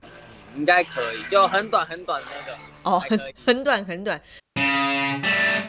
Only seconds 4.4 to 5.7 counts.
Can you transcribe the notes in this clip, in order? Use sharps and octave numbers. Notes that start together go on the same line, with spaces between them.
C#3
G3 A3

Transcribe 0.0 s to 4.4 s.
应该可以，就很短很短的那个哦，很很短很短，